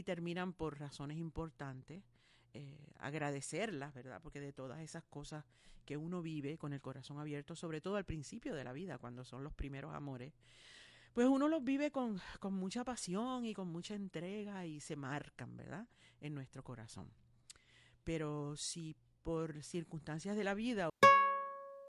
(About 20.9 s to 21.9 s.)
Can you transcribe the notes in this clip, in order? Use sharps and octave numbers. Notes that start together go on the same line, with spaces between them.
C#5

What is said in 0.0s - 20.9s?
terminan por razones importantes. Eh, agradecerlas, ¿verdad? Porque de todas esas cosas que uno vive con el corazón abierto, sobre todo al principio de la vida, cuando son los primeros amores, pues uno los vive con, con mucha pasión y con mucha entrega y se marcan, ¿verdad? En nuestro corazón. Pero si por circunstancias de la vida